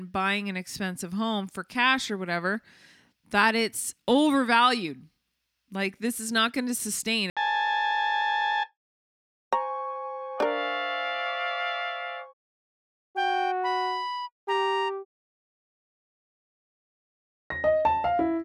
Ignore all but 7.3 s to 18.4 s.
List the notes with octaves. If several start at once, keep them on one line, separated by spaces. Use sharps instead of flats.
G#5 A5
C5 G#5 A#5 C#6
D4 A#4 D5 E5 F5
F#4 G5
B5
G4 A#5
A#6
D#5
A5
F5
E4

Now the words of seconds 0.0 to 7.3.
buying an expensive home for cash or whatever, that it's overvalued. Like this is not going to sustain.